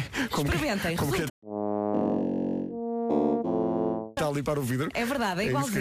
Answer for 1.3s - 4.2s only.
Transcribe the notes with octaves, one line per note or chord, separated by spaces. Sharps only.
G#2
F#1
A#3
D2
F2 A2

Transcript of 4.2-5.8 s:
está a limpar o vidro. É verdade, é que igualzinho.